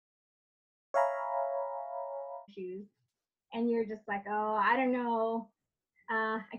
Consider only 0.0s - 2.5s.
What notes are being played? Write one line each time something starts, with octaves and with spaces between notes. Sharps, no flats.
C#5 E5 F5 G#5 A#5 B5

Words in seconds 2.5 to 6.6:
shoes, and you're just like, oh, I don't know, uh, I